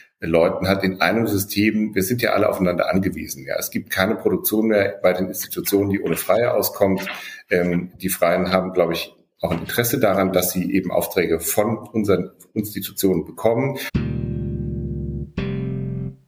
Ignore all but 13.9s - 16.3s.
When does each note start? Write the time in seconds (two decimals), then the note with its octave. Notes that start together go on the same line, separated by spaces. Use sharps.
13.94 C#2 A#2 D#3 G3
15.37 F1 C3 G3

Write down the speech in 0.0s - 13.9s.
Leuten hat in einem System. Wir sind ja alle aufeinander angewiesen. Ja, es gibt keine Produktion mehr bei den Institutionen, die ohne Freie auskommt. Ähm, die Freien haben, glaube ich, auch ein Interesse daran, dass sie eben Aufträge von unseren Institutionen bekommen.